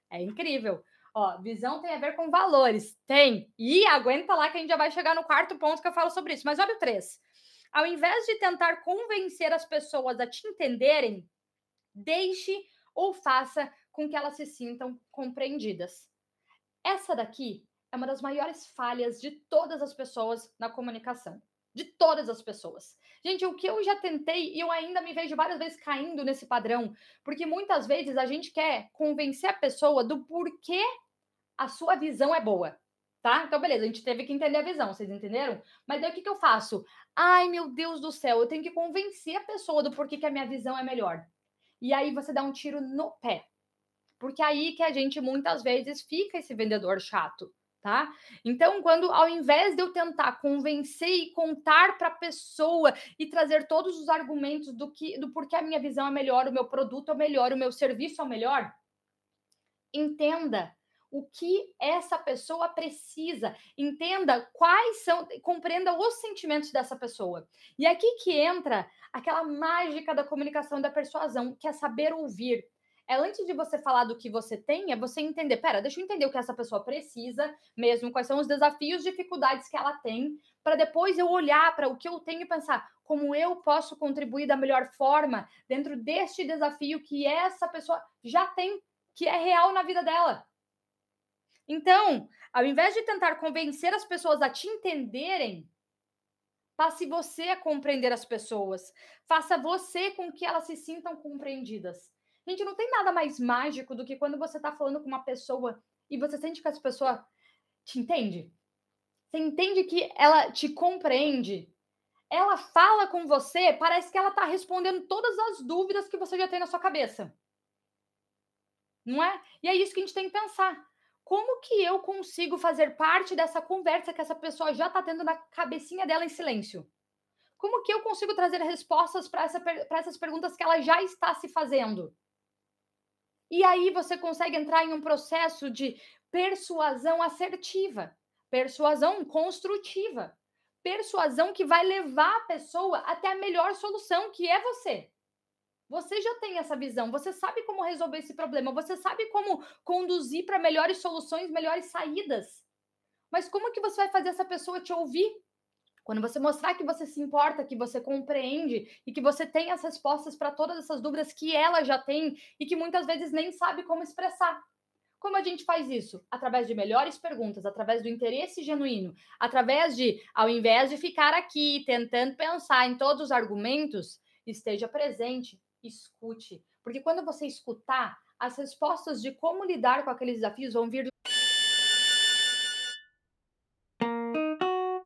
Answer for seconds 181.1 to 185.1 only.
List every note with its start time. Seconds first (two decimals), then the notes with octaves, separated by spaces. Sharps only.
181.27 F#6 A6
184.01 A#3
184.34 D#4
184.61 F#4